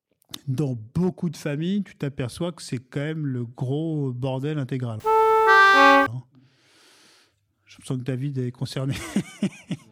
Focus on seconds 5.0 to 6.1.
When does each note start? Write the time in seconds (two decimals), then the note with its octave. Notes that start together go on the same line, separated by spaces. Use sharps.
5.06 A4
5.48 G4
5.76 C#4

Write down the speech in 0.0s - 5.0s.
dans beaucoup de familles, tu t'aperçois que c'est quand même le gros bordel intégral.